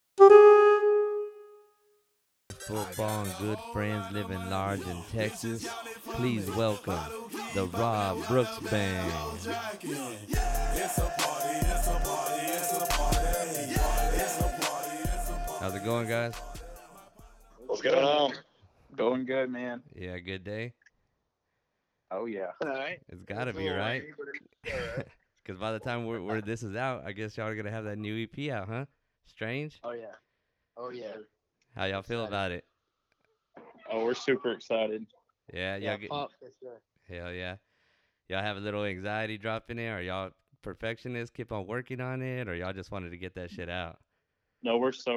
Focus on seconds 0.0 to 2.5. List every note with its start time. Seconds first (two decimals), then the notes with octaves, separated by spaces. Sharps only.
0.20 G4
0.30 G#4